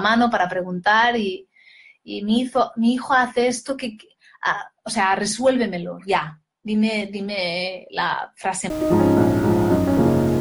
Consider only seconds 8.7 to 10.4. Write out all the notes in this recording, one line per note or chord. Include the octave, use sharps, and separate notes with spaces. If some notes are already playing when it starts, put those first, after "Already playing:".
Already playing: D#4
D#4
G#2 F3
C#4
A#1
G#2 F3
F#2 D#4
C#4
C#3 F3 A#3
D#4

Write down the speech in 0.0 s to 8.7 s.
mano para preguntar y, mi, hijo, mi hijo hace esto que, ah, o sea, resuélvemelo, ya. Dime, dime la frase